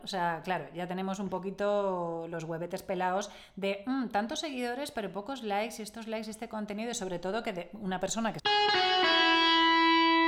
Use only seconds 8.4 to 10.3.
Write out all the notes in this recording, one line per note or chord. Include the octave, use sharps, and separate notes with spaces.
G#4
G#4
F#4
E4